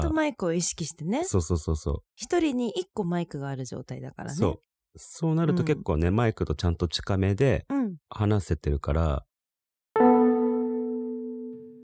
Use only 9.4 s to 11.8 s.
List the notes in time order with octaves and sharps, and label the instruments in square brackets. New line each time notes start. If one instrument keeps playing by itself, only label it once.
[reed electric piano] B3 A4